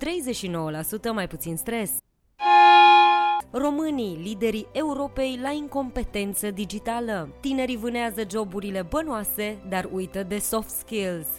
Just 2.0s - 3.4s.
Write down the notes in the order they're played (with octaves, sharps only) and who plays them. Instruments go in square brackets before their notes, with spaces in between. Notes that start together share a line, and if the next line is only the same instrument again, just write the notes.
[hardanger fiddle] F4 G#5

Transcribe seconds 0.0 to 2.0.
mai puțin stres.